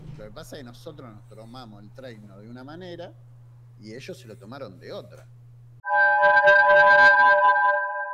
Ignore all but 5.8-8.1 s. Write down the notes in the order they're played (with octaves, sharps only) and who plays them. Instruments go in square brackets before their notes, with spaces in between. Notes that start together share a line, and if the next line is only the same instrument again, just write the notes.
[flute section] D5 G#5 B5 G6